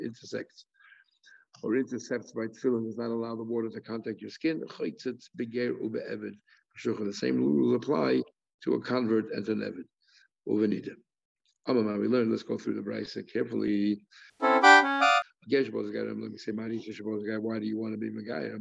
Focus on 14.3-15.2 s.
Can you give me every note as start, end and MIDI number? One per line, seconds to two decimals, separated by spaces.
14.42 14.57 60
14.42 14.57 61
14.42 14.57 64
14.42 14.57 69
14.63 14.79 62
14.63 14.79 67
14.63 14.79 78
14.63 14.79 79
14.63 14.79 83
14.63 14.79 86
14.83 15.01 61
15.01 15.18 74
15.01 15.18 77
15.01 15.18 78
15.01 15.18 86
15.01 15.18 87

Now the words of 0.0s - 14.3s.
intersects or intercepts by tefillin does not allow the water to contact your skin. The same rules apply to a convert and an evid. We learned, let's go through the brisa carefully.